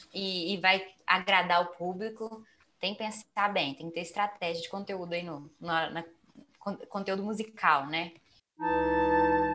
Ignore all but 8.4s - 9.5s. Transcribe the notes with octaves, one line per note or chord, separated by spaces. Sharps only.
C#2 E3 D#4 E4 A5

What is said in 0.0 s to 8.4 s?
e, e, vai agradar o público. Tem que pensar bem, tem que ter estratégia de conteúdo aí no, no na, conteúdo musical, né?